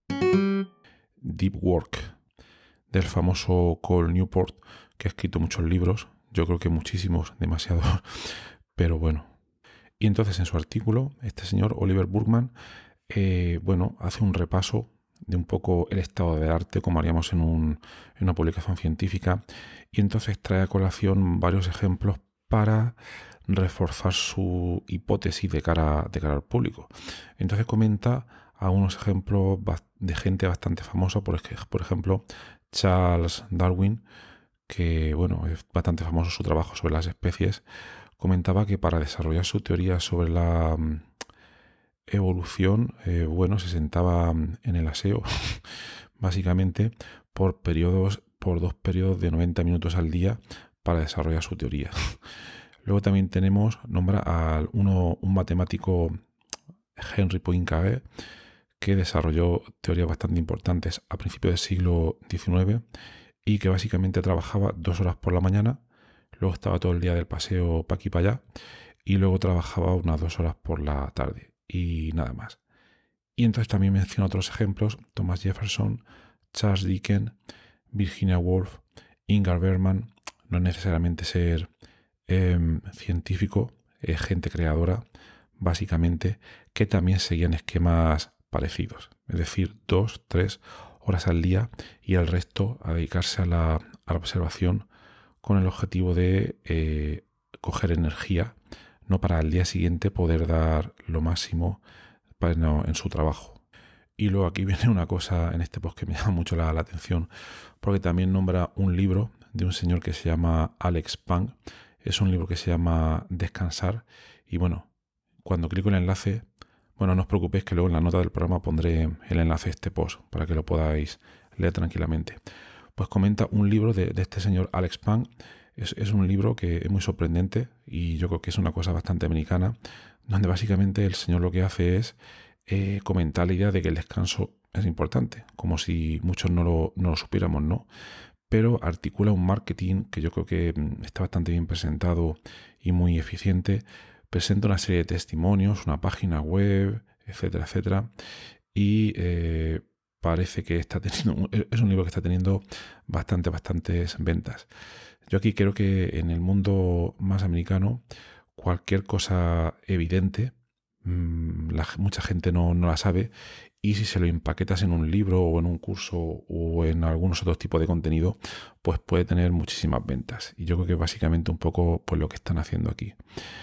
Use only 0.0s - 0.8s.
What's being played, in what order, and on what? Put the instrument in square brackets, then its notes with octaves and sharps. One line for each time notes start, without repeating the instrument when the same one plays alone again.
[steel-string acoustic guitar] C#4
F#4
G3